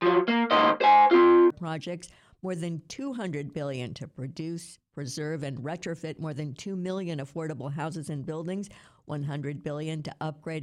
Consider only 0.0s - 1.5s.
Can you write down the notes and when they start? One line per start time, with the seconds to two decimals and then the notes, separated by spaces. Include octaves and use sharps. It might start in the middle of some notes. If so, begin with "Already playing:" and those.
0.02 F3 F#3
0.28 A#3
0.51 C#2 G#2 D#3 A#3 C5 D#5
0.81 C5 G#5
1.11 C4 F4